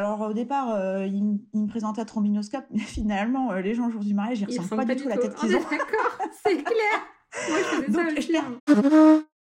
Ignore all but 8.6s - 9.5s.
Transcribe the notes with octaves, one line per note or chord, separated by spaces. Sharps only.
D4
G#3
C#4
D#4